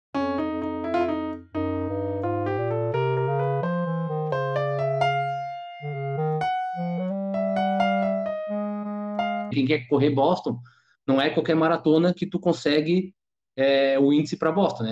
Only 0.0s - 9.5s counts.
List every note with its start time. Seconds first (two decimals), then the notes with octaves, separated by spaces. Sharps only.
0.15 F2 C#4
0.38 D#4
0.50 F2
0.62 D#4
0.84 E4
0.94 F4
1.01 E4
1.08 D#4
1.54 F#2 D#4
1.89 G2
2.23 G#2 F4
2.46 G4
2.58 A#2
2.71 A4
2.93 C3 A#4
3.17 A#4
3.27 C#3
3.39 B4
3.63 F3 C5
3.86 E3
4.09 D#3
4.32 C#3 C5
4.56 D5
4.79 E5
5.01 F5
5.82 D3
5.94 C#3
6.17 D#3
6.41 F#5
6.76 F3
6.99 F#3
7.11 G3
7.34 E5
7.56 F#5
7.80 F5
8.02 E5
8.26 D#5
8.50 G#3
8.84 G#3
9.19 F5